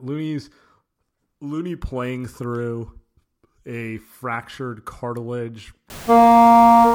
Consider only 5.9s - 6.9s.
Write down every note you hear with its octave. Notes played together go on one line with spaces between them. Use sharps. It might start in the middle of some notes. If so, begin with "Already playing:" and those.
A#3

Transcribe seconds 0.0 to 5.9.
Looney's Looney playing through a fractured cartilage.